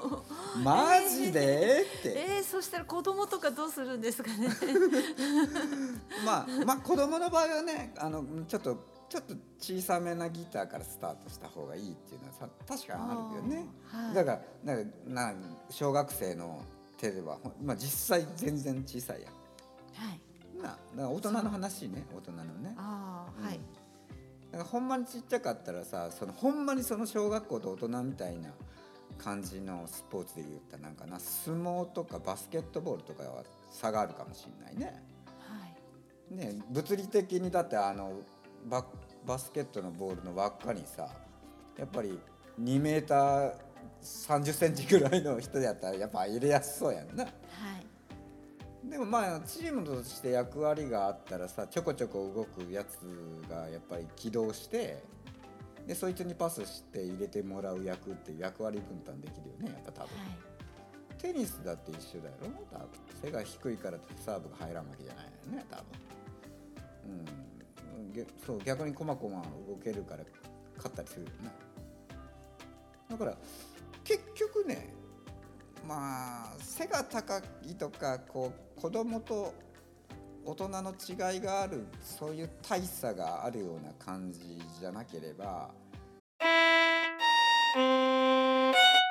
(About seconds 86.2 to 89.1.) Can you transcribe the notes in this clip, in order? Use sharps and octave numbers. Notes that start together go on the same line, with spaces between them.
E4
A#5
C4
F#5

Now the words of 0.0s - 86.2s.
マジで？って。えー、そしたら子供とかどうするんですかね？まあまあ子供の場合はねあのちょっとちょっと小さめなギターからスタートした方がいいっていうのはさ確かにあるよね。はい。だからなんかな小学生の手ではまあ実際全然小さいやん。はい、なだから大人の話ね大人のね。ああ、はい、だからほんまにちっちゃかったらさそのほんまにその小学校と大人みたいな感じのスポーツで言ったらなんかな相撲とかバスケットボールとかは差があるかもしれないね。はい、ね物理的にだってあのババスケットのボールの輪っかにさやっぱり 2メーター 3 0センチぐらいの人やったらやっぱ入れやすそうやんな。はい、でもまあチームとして役割があったらさちょこちょこ動くやつがやっぱり起動してでそいつにパスして入れてもらう役っていう役割分担できるよねやっぱ多分、テニスだって一緒だよ多分。背が低いからってサーブが入らんわけじゃないよね多分。うん。げそう逆にこまこま動けるから勝ったりするよねだから結局ねまあ背が高いとかこう子供と大人の違いがあるそういう大差があるような感じじゃなければ